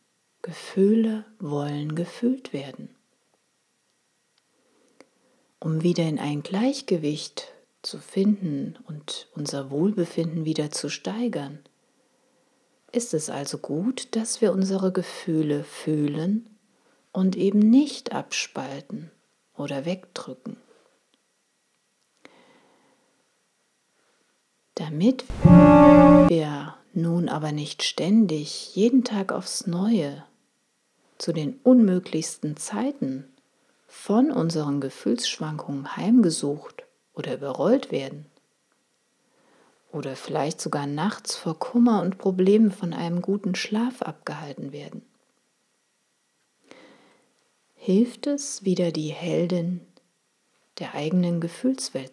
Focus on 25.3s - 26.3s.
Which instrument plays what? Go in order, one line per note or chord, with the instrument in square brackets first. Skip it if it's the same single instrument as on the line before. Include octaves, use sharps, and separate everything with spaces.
[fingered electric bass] F3 [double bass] C#4 D4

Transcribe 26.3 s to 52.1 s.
wir nun aber nicht ständig, jeden Tag aufs Neue, zu den unmöglichsten Zeiten von unseren Gefühlsschwankungen heimgesucht oder überrollt werden, oder vielleicht sogar nachts vor Kummer und Problemen von einem guten Schlaf abgehalten werden. Hilft es, wieder die Heldin der eigenen Gefühlswelt